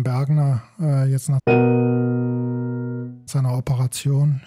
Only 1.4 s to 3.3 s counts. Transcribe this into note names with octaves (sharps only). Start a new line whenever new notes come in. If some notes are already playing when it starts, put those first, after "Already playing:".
B2 A#4 F#5 D#7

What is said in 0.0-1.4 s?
Bergner äh, jetzt nach